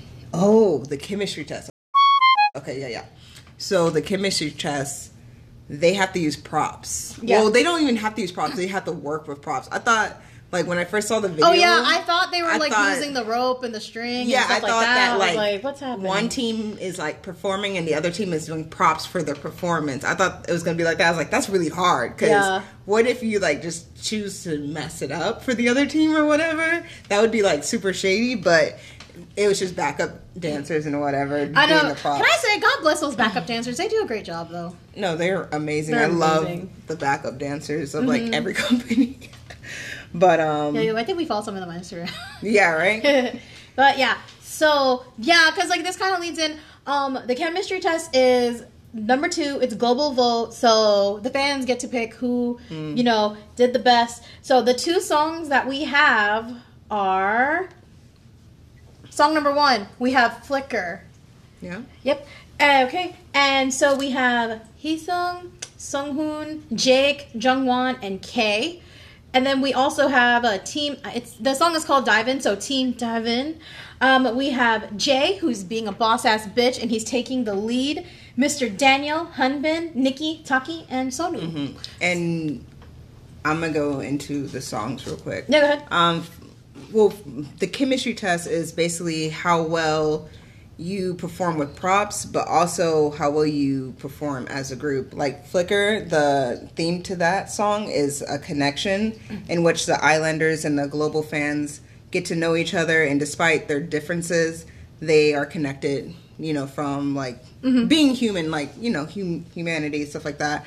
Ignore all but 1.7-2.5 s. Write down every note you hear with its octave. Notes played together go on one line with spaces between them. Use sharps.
C#6
C6
G#5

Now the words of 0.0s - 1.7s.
Oh, the chemistry test.